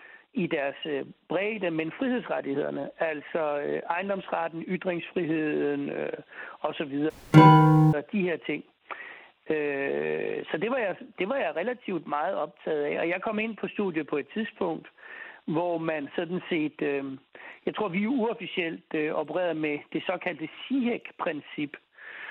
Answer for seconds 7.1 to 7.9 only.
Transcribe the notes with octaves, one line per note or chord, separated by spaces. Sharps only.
D#3 B4